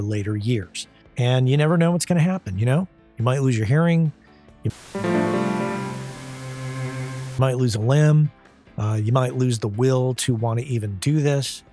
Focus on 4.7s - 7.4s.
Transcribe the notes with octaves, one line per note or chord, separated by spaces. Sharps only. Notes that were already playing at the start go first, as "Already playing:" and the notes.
A2 G3
F3 A3
A3 D4
A3
C3 G3
G3
C3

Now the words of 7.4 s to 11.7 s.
might lose a limb, uh, you might lose the will to want to even do this.